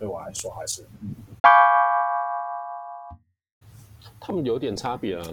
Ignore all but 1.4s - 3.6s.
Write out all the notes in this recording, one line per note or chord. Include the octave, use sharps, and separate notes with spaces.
F5 G#5 B5 C#6 D6 G6